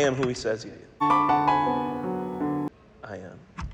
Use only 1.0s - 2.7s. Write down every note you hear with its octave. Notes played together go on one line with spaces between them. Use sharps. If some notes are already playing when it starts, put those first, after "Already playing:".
Already playing: D3 A5 C#6
B5 D6
D3 F#5 A5
G#5 B5
B3
F#3
D3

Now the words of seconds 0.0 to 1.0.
am who He says